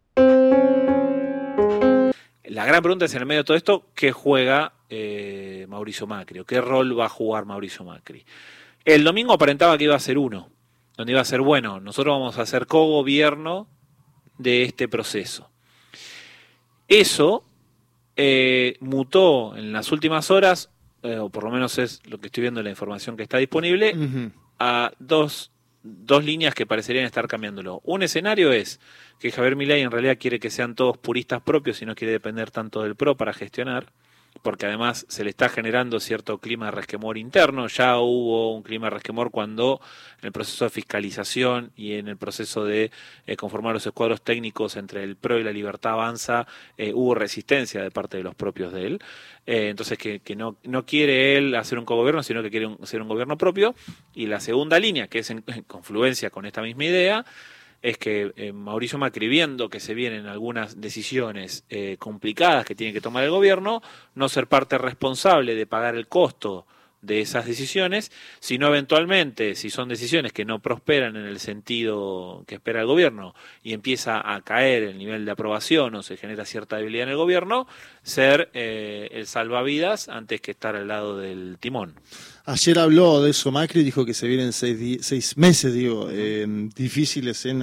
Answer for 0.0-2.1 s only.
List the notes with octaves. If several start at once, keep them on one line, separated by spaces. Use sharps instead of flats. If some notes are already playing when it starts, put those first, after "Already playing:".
C4
C#4
C#4
G#3
C4